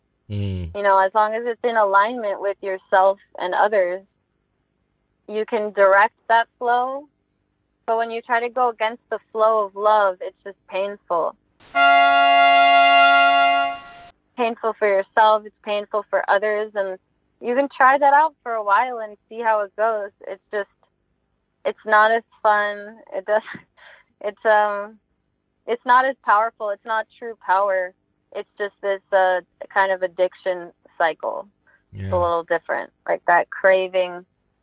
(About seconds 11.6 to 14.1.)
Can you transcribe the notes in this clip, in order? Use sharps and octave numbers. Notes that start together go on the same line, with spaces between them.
C#4 F5